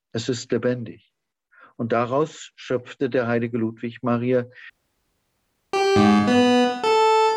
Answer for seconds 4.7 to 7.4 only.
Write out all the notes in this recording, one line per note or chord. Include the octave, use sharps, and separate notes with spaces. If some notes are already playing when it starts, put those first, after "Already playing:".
G4
G#2
B3
A4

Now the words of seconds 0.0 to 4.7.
Es ist lebendig. Und daraus schöpfte der heilige Ludwig Maria